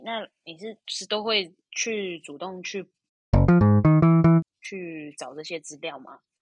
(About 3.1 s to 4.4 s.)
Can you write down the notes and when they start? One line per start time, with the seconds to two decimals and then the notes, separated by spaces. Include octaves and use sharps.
3.33 F#1
3.48 F3
3.61 G#2
3.85 D#3
4.02 E3
4.24 E3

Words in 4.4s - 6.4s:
去找这些资料吗？